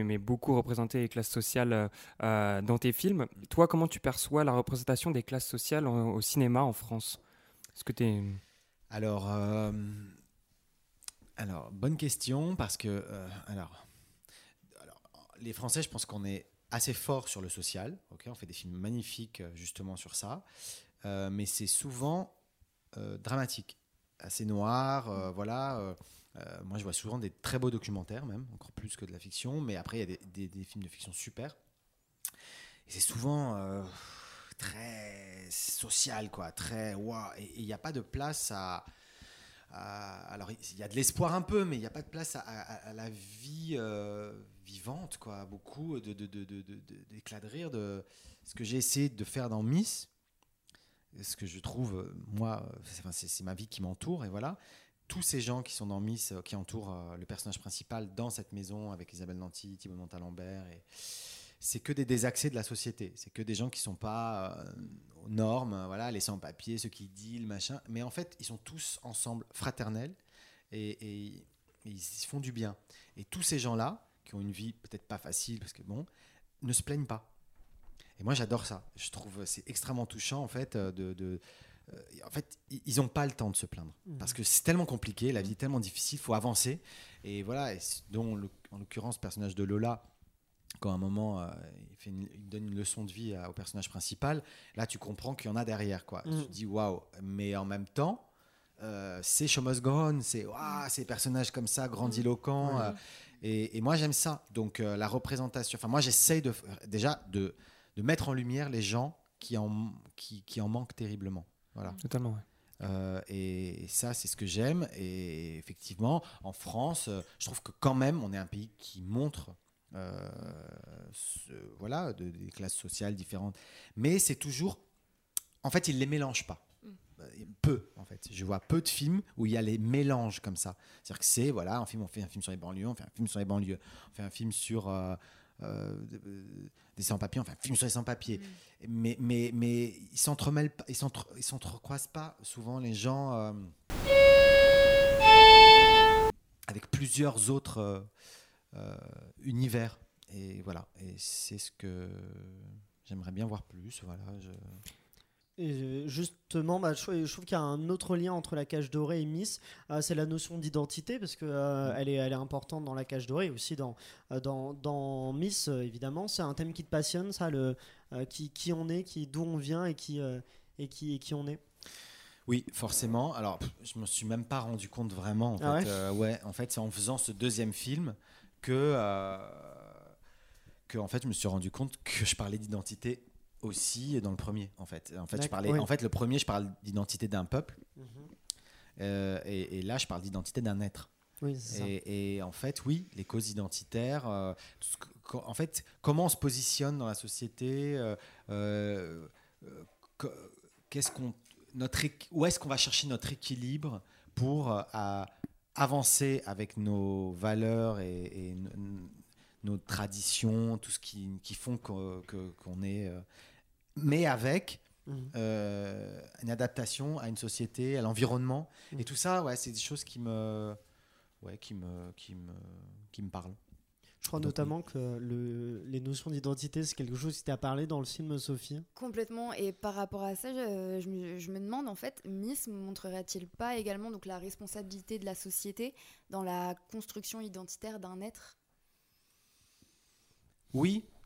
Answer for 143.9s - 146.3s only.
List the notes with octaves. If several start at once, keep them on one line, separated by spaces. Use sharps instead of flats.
C#5
A4 A5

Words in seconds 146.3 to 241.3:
avec plusieurs autres univers. Et voilà, et c'est ce que j'aimerais bien voir plus. Voilà, je... Et euh, justement, bah, je, trouve- je trouve qu'il y a un autre lien entre la cage dorée et Miss, euh, c'est la notion d'identité, parce que euh, elle, est, elle est importante dans la cage dorée, aussi dans, euh, dans, dans Miss, euh, évidemment. C'est un thème qui te passionne, ça, le, euh, qui, qui on est, qui, d'où on vient et qui, et qui, et qui on est? Oui, forcément. Alors, je me suis même pas rendu compte vraiment. En Ah fait, ouais? Ouais, en fait, c'est en faisant ce deuxième film que, que en fait, je me suis rendu compte que je parlais d'identité aussi dans le premier. En fait, en fait, je parlais. oui. En fait, le premier, je parle d'identité d'un peuple, Euh, et, et là, je parle d'identité d'un être. Oui, ça. Et, et en fait, oui, les causes identitaires. euh, en fait, comment on se positionne dans la société euh, Qu'est-ce qu'on notre où est-ce qu'on va chercher notre équilibre pour à avancer avec nos valeurs et, et nos traditions, tout ce qui, qui font que- que- qu'on est, euh, mais avec Mhm. euh, une adaptation à une société, à l'environnement. Mhm. Et tout ça, ouais, c'est des choses qui me, ouais, qui me, qui me, qui me parlent. Je crois Donc, notamment que le, les notions d'identité, c'est quelque chose qui t'a parlé dans le film Sophie. Complètement. Et par rapport à ça, je, je me, je me demande en fait, Miss montrerait-il pas également donc la responsabilité de la société dans la construction identitaire d'un être? Oui,